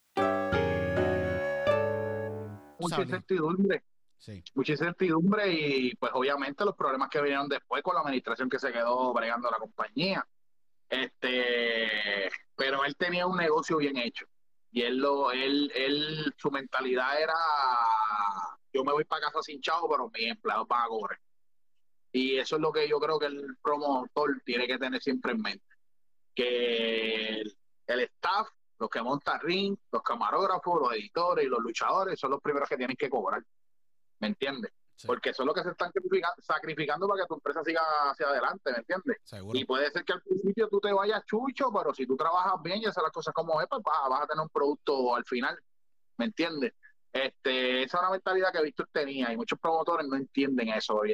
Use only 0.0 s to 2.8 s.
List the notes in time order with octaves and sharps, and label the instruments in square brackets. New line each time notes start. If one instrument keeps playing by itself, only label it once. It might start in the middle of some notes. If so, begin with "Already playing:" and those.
[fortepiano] G2 E5 [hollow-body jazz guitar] G4 [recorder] C#5
[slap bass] F2 G#2 D3 [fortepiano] G#4 A#4 F6
[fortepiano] D2 F#4 D#5
[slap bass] G#2 [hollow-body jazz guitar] A4 D5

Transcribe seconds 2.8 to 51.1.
Mucha incertidumbre. Sí. Mucha incertidumbre y pues obviamente los problemas que vinieron después con la administración que se quedó bregando la compañía. Este, pero él tenía un negocio bien hecho y él lo, él, él, su mentalidad era yo me voy para casa sin chavo, pero mis empleados van a cobrar. Y eso es lo que yo creo que el promotor tiene que tener siempre en mente. Que el staff los que montan ring, los camarógrafos, los editores y los luchadores son los primeros que tienen que cobrar. ¿Me entiendes? Porque son los que se están sacrificando para que tu empresa siga hacia adelante, ¿me entiendes? Y puede ser que al principio tú te vayas chucho, pero si tú trabajas bien y haces las cosas como es, pues vas, a tener un producto al final, ¿me entiendes? Este, esa es una mentalidad que Víctor tenía y muchos promotores no entienden eso hoy